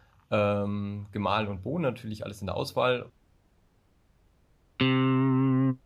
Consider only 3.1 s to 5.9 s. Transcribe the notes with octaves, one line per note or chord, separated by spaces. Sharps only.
C3